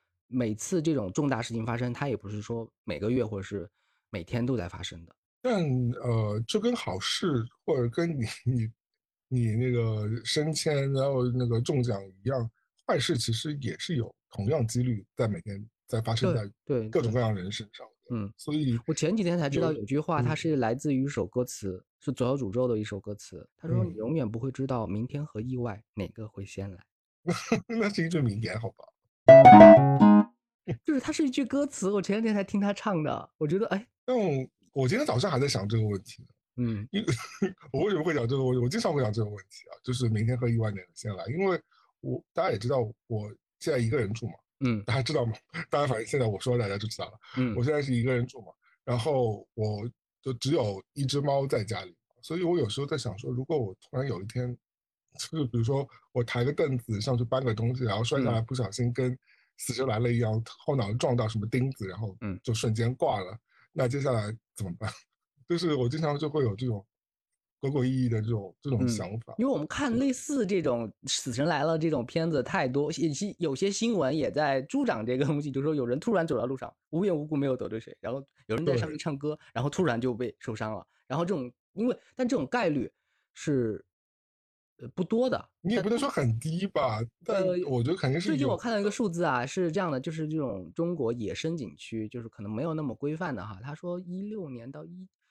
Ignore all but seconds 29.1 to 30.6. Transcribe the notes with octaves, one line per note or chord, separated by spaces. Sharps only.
C#3 E5
F#5
G#3 D#4
E5
C#3
G#3 D#4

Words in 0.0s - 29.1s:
每次这种重大事情发生，它也不是说每个月或者是每天都在发生的。但呃，这跟好事或者跟你你你那个升迁然后那个中奖一样，坏事其实也是有同样几率在每天在发生在对各种各样人身上。嗯，所以我前几天才知道有句话，它是来自于一首歌词，是左小诅咒的一首歌词。他说：“你永远不会知道明天和意外哪个会先来。”那是一句名言，好吧？